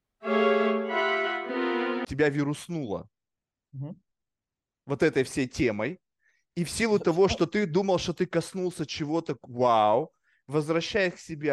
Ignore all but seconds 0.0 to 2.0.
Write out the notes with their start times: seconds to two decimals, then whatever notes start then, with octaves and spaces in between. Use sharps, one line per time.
0.24 A3 G4 G#4 C#5 E5 F5
0.90 F4 G4 E5 F#5 B5
1.48 B3 C4 F4 A#4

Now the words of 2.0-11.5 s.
тебя вируснула Мгм. Вот этой всей темой, и в силу Да, того, что- что ты думал, что ты коснулся чего-то, вау, возвращаясь к себе